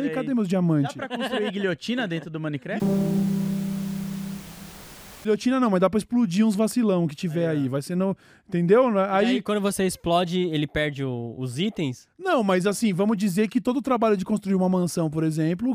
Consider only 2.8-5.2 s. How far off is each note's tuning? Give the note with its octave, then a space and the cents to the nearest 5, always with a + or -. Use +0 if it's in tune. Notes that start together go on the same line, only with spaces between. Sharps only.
E3 -10 G3 +0